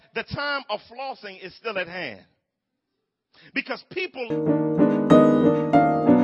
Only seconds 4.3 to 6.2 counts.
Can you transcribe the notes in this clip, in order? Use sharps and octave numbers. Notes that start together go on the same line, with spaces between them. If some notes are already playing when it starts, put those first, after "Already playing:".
Already playing: D#3 A#3 D4
D#3 A#3 D4
D#3 G#3 B3 D4
D#3 G#3 B3 D4 D#5
D#3 A#3 D4
D#3 A#3 D4 F5
B2 F#3 B3 D4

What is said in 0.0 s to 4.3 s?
the time of flossing is still at hand. Because people